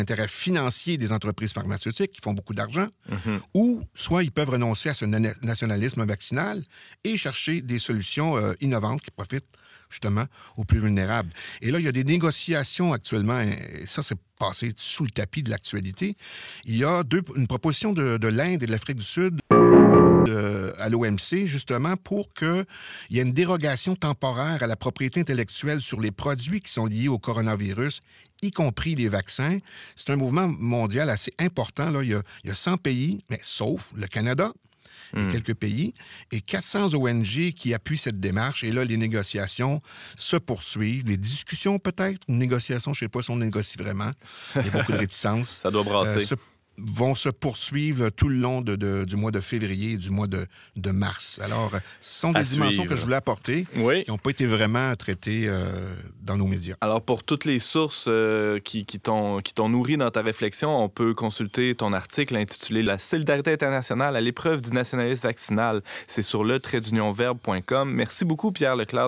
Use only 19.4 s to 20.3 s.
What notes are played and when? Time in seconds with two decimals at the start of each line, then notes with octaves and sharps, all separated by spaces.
19.51 A#1 G#4
19.61 F4
19.72 A#2 G#3 C#4 F4
19.83 F4
19.93 F1 G#4